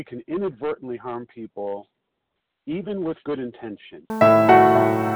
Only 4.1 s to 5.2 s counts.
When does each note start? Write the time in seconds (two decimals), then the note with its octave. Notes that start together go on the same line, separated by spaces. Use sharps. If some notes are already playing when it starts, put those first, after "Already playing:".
Already playing: A3
4.21 A2 E4 E5
4.49 A3 F#4 F#5
4.75 A2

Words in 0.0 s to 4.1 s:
can inadvertently harm people, even with good intention.